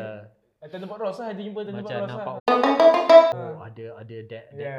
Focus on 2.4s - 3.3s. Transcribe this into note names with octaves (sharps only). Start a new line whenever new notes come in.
B3
C#4
E4
F4
E4